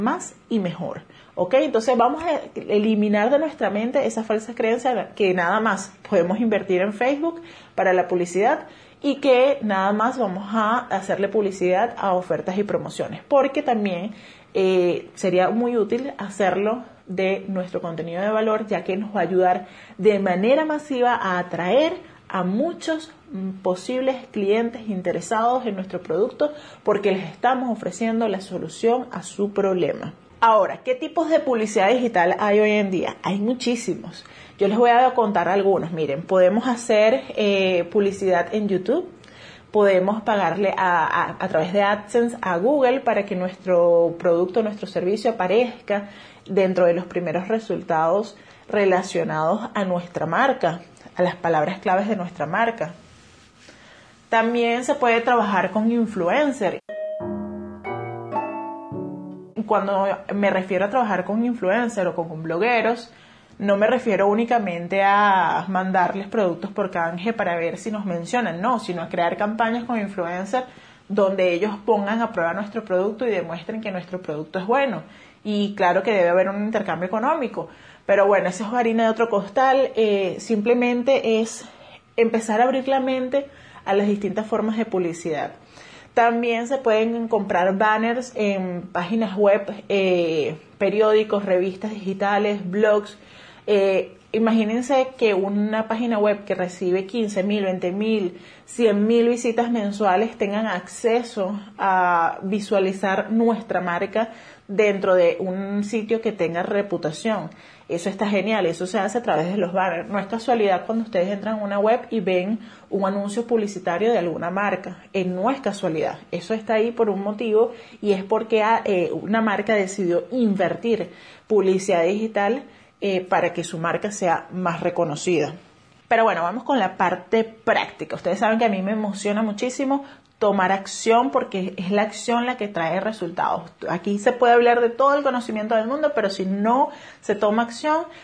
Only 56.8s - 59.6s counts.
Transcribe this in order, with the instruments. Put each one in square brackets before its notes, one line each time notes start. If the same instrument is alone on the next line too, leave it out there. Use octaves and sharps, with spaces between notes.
[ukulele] D#5
[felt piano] F2 G#2
[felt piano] A#2 G4 C#7 [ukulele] F#5 B5
[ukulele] C#4 E4 A5 [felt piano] D#5
[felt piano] D3 F#3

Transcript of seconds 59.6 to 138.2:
Y cuando me refiero a trabajar con influencer o con blogueros, no me refiero únicamente a mandarles productos por canje para ver si nos mencionan, no, sino a crear campañas con influencer donde ellos pongan a prueba nuestro producto y demuestren que nuestro producto es bueno. Y claro que debe haber un intercambio económico. Pero bueno, eso es harina de otro costal. Eh, simplemente es empezar a abrir la mente a las distintas formas de publicidad. También se pueden comprar banners en páginas web, eh, periódicos, revistas digitales, blogs. Eh, imagínense que una página web que recibe 15 mil, 20 mil, 100 mil visitas mensuales tengan acceso a visualizar nuestra marca dentro de un sitio que tenga reputación. Eso está genial, eso se hace a través de los banners. No es casualidad cuando ustedes entran a una web y ven un anuncio publicitario de alguna marca. Eh, no es casualidad, eso está ahí por un motivo y es porque ah, eh, una marca decidió invertir publicidad digital eh, para que su marca sea más reconocida. Pero bueno, vamos con la parte práctica. Ustedes saben que a mí me emociona muchísimo tomar acción porque es la acción la que trae resultados. Aquí se puede hablar de todo el conocimiento del mundo, pero si no se toma acción,